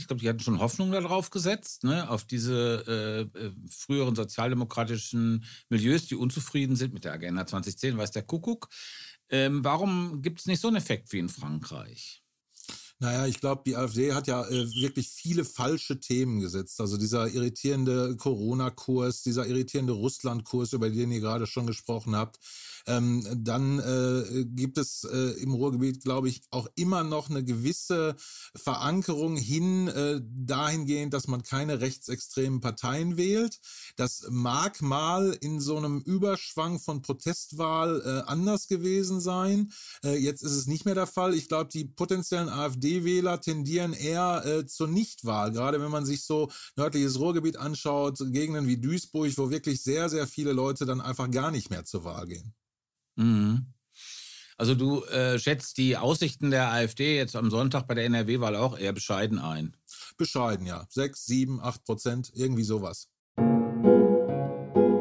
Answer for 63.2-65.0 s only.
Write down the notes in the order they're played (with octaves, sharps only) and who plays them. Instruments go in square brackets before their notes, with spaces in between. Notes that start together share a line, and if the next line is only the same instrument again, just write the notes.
[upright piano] A#2 A#3 [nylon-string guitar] C#3
[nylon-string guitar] G#3 B3 F4 G#4
C#3
G#3 B3 F4 G#4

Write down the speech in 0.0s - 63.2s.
Ich glaube, die hatten schon Hoffnung darauf gesetzt, ne? auf diese äh, äh, früheren sozialdemokratischen Milieus, die unzufrieden sind mit der Agenda 2010, weiß der Kuckuck. Ähm, warum gibt es nicht so einen Effekt wie in Frankreich? Naja, ich glaube, die AfD hat ja äh, wirklich viele falsche Themen gesetzt. Also dieser irritierende Corona-Kurs, dieser irritierende Russland-Kurs, über den ihr gerade schon gesprochen habt. Ähm, dann äh, gibt es äh, im Ruhrgebiet, glaube ich, auch immer noch eine gewisse Verankerung hin äh, dahingehend, dass man keine rechtsextremen Parteien wählt. Das mag mal in so einem Überschwang von Protestwahl äh, anders gewesen sein. Äh, jetzt ist es nicht mehr der Fall. Ich glaube, die potenziellen AfD-Wähler tendieren eher äh, zur Nichtwahl. Gerade wenn man sich so nördliches Ruhrgebiet anschaut, Gegenden wie Duisburg, wo wirklich sehr, sehr viele Leute dann einfach gar nicht mehr zur Wahl gehen. Mhm. Also du äh, schätzt die Aussichten der AfD jetzt am Sonntag bei der NRW-Wahl auch eher bescheiden ein. Bescheiden, ja. Sechs, sieben, acht Prozent, irgendwie sowas.